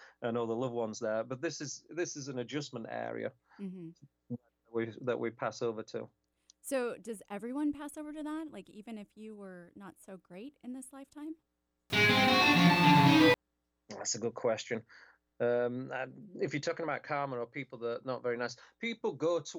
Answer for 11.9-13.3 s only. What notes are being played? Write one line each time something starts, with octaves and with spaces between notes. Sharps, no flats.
G#3
C4
F#4
D4
F3
A5
D3
C#3
D#4
B4